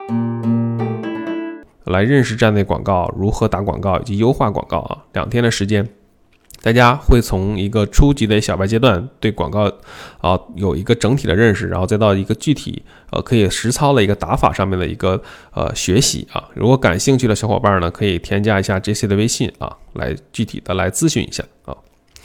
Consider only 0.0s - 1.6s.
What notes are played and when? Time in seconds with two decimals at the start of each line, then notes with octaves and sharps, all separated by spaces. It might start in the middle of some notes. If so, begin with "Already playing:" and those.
Already playing: G4
0.09 A#2
0.43 A#2
0.79 A3 G4
1.03 E4
1.15 D4
1.27 E4